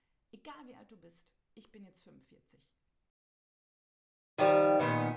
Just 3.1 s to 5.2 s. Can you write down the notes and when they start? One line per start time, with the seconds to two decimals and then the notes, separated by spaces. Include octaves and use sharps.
4.38 D#3 F3 G3
4.79 A#2 D#3 B3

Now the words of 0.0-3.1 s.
Egal wie alt du bist, ich bin jetzt 45.